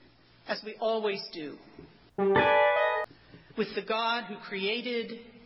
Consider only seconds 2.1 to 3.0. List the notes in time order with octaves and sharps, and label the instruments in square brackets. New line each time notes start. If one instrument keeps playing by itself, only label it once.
[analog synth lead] G3
[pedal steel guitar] A4 B4 G#5 [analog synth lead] D5
[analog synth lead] D#5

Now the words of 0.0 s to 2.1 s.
as we always do,